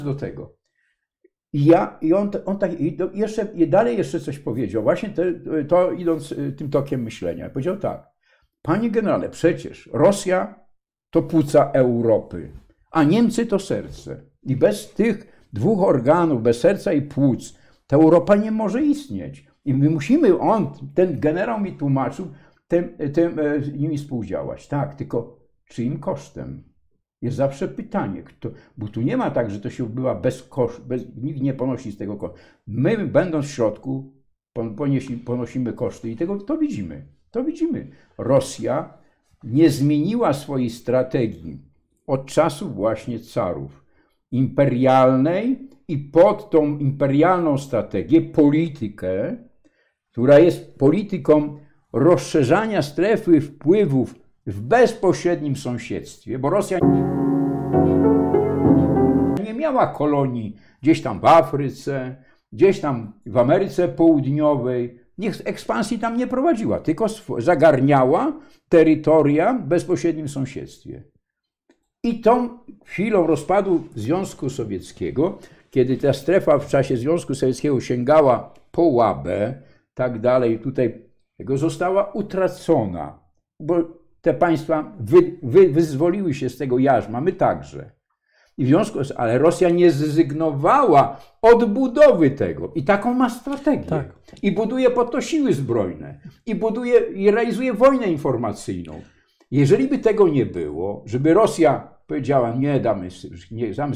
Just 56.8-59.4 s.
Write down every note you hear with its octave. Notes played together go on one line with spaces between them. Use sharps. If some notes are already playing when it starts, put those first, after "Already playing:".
D#2 C#3 F#3 F4
F#1 F#2 C#3 E3 F#4
A4
G#4
F1 F2 C#3 E3
G4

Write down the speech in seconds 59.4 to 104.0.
nie miała kolonii gdzieś tam w Afryce, gdzieś tam w Ameryce Południowej, niech ekspansji tam nie prowadziła, tylko zagarniała terytoria w bezpośrednim sąsiedztwie. I tą chwilą rozpadu Związku Sowieckiego, kiedy ta strefa w czasie Związku Sowieckiego sięgała po Łabę, tak dalej, tutaj została utracona, bo te państwa wy, wy, wyzwoliły się z tego jarzma, my także. I w związku z, ale Rosja nie zrezygnowała od budowy tego. I taką ma strategię. Tak. I buduje po to siły zbrojne. I buduje i realizuje wojnę informacyjną. Jeżeli by tego nie było, żeby Rosja powiedziała, nie damy, nie damy